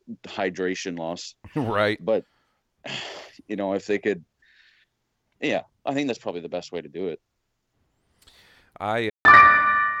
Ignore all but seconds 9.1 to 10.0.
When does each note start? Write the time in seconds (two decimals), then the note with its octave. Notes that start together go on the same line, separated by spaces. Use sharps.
9.25 A6
9.28 D6
9.31 F#6
9.34 A#6
9.37 D7